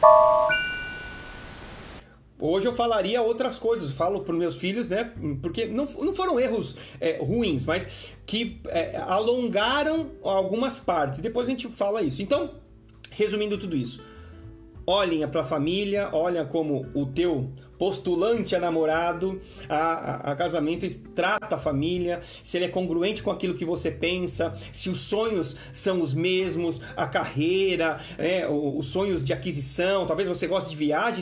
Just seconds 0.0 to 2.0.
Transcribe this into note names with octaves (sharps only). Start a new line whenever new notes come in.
D#5 E5 A5 B5 C#6 D6
F#6 D7 F7